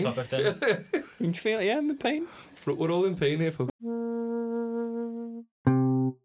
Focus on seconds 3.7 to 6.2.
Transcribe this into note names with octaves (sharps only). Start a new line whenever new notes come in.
A#3
C3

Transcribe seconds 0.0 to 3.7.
topic then? You feel, yeah, I'm in pain. we're all in pain here, folks.